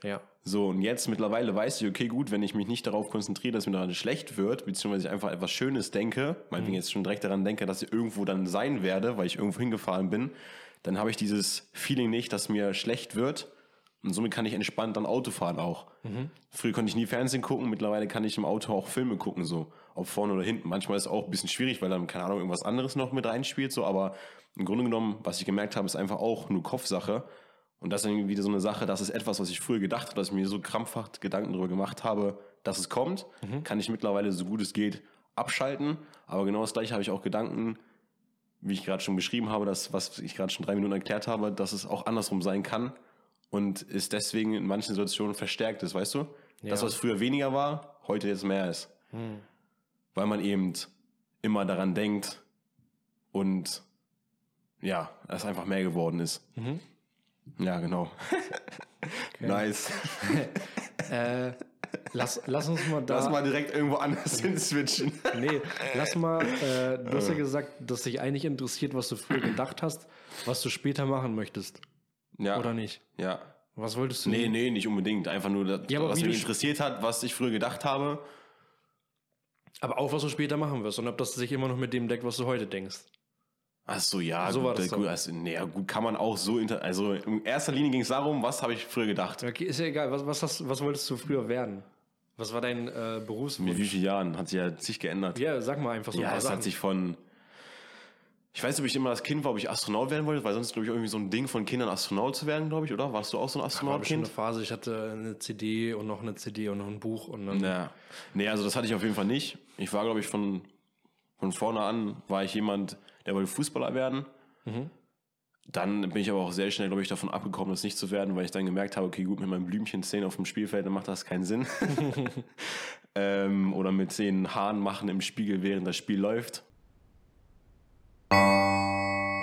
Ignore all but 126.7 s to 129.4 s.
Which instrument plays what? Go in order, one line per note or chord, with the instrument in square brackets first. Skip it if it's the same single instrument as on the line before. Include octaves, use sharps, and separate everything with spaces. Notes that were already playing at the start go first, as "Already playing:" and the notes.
[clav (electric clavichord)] G2 [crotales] C#6 B6 C#7